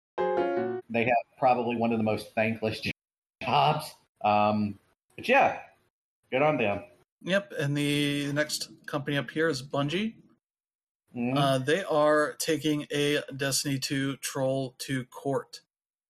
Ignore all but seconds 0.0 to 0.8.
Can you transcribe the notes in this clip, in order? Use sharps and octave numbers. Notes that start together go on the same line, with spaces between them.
F#3 G#4 C5
C#4 F4
A#2 F#4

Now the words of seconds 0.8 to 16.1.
they have probably one of the most thankless jobs. Um, but yeah, good on them. Yep. And the next company up here is Bungie. Mhm. Uh, they are taking a Destiny 2 troll to court.